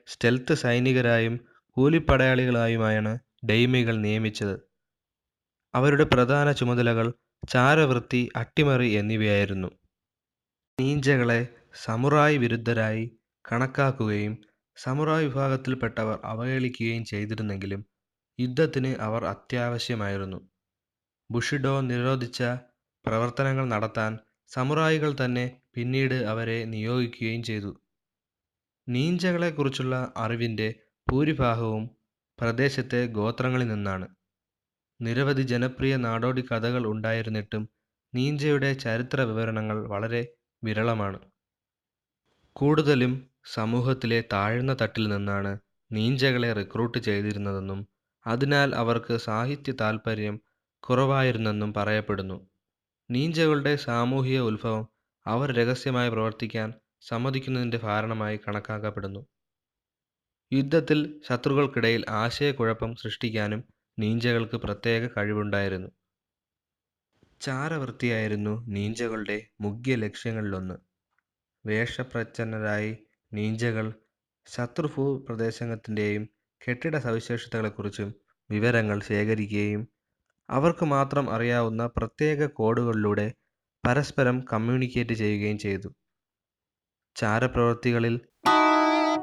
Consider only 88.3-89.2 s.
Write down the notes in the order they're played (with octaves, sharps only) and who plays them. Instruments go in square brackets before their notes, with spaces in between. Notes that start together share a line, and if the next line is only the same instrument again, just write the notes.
[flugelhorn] D#4 [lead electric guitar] E4 [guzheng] F#4 [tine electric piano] A5 D#6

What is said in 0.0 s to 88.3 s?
സ്റ്റെൽത്ത് സൈനികരായും കൂലിപ്പടയാളികളായുമായാണ് ഡെയ്മികൾ നിയമിച്ചത്. അവരുടെ പ്രധാന ചുമതലകൾ ചാരവൃത്തി, അട്ടിമറി എന്നിവയായിരുന്നു. നീഞ്ചകളെ സമുറായി വിരുദ്ധരായി കണക്കാക്കുകയും സമുറായി വിഭാഗത്തിൽപ്പെട്ടവർ അവഹേളിക്കുകയും ചെയ്തിരുന്നെങ്കിലും യുദ്ധത്തിന് അവർ അത്യാവശ്യമായിരുന്നു. ബുഷിഡോ നിരോധിച്ച പ്രവർത്തനങ്ങൾ നടത്താൻ സമുറായികൾ തന്നെ പിന്നീട് അവരെ നിയോഗിക്കുകയും ചെയ്തു. നീഞ്ചകളെക്കുറിച്ചുള്ള അറിവിന്റെ ഭൂരിഭാഗവും പ്രദേശത്തെ ഗോത്രങ്ങളിൽ നിന്നാണ്. നിരവധി ജനപ്രിയ നാടോടി കഥകൾ ഉണ്ടായിരുന്നിട്ടും നീഞ്ചയുടെ ചരിത്ര വിവരണങ്ങൾ വളരെ വിരളമാണ്. കൂടുതലും സമൂഹത്തിലെ താഴ്ന്ന തട്ടിൽ നിന്നാണ് നീഞ്ചകളെ റിക്രൂട്ട് ചെയ്തിരുന്നതെന്നും അതിനാൽ അവർക്ക് സാഹിത്യ താൽപ്പര്യം കുറവായിരുന്നെന്നും പറയപ്പെടുന്നു. നീഞ്ചകളുടെ സാമൂഹിക ഉത്ഭവം അവർ രഹസ്യമായി പ്രവർത്തിക്കാൻ സമ്മതിക്കുന്നതിന്റെ കാരണമായി കണക്കാക്കപ്പെടുന്നു. യുദ്ധത്തിൽ ശത്രുക്കൾക്കിടയിൽ ആശയക്കുഴപ്പം സൃഷ്ടിക്കാനും നീഞ്ചകൾക്ക് പ്രത്യേക കഴിവുണ്ടായിരുന്നു. ചാരവൃത്തിയായിരുന്നു നീഞ്ചകളുടെ മുഖ്യ ലക്ഷ്യങ്ങളിലൊന്ന് വേഷപ്രച്ഛന്നരായി നീഞ്ചകൾ ശത്രുഭൂപ്രദേശത്തിന്റെയും കെട്ടിടസവിശേഷതകളെക്കുറിച്ചും വിവരങ്ങൾ ശേഖരിക്കുകയും അവർക്ക് മാത്രം അറിയാവുന്ന പ്രത്യേക കോഡുകളിലൂടെ പരസ്പരം കമ്മ്യൂണിക്കേറ്റ് ചെയ്യുകയും ചെയ്തു. ചാരപ്രവൃത്തികളിൽ